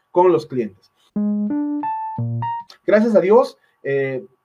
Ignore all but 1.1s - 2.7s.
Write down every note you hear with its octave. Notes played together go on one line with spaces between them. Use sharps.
G#3
D4
A5
A#2
A#5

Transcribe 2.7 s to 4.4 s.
gracias a Dios, eh,